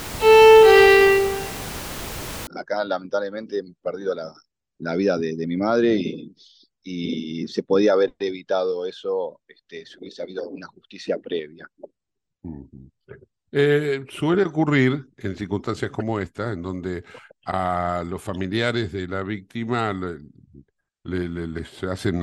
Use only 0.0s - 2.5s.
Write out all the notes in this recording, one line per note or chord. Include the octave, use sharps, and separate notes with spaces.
A4
G4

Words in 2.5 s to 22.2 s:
Acá, lamentablemente, hemos perdido la, la vida de, de mi madre y, y se podía haber evitado eso este, si hubiese habido una justicia previa. Eh, suele ocurrir en circunstancias como esta, en donde a los familiares de la víctima le- le- le- les hacen